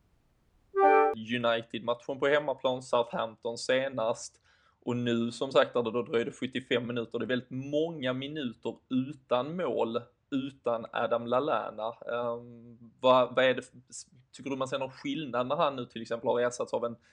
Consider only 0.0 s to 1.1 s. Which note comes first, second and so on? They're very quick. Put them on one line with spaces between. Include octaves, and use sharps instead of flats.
G4 G5 D4 A4